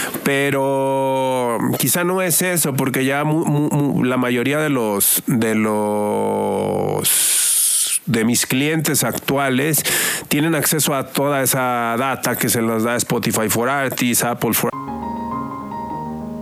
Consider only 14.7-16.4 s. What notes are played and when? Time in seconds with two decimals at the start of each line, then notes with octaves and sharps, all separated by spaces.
14.72 C#3 C6
14.87 D#2 G#5
15.02 G#3 A#5
15.16 D#2 A#5
15.31 C#3 C6
15.46 D#2
15.51 C6
15.61 G#3
15.71 D#2 A#5
15.90 D#3 A#5
16.05 D#2
16.20 G#3